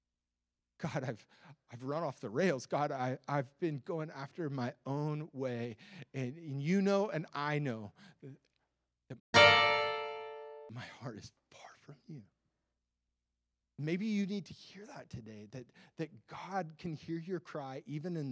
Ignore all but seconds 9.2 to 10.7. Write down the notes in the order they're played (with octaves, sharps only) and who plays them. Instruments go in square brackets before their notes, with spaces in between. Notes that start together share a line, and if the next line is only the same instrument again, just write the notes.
[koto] A4 D5 F5 A#5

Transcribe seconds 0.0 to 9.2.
God, I've, I've run off the rails. God, I, I've been going after my own way. And, and you know, and I know that,